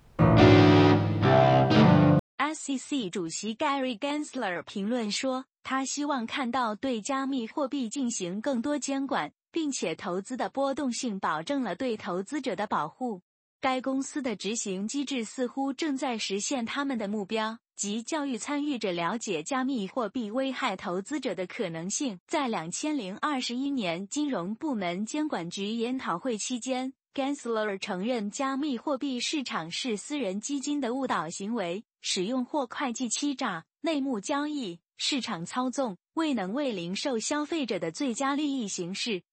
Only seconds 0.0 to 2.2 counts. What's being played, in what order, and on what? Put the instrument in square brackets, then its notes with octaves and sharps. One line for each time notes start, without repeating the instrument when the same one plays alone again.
[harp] A1 D2 A#2
[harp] G#2 [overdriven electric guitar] D4 F#4
[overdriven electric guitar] C2 [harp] G4 E5 F#5
[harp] B2 D3 [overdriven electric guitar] A3 D#4
[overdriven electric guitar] G2 [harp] F3 F#6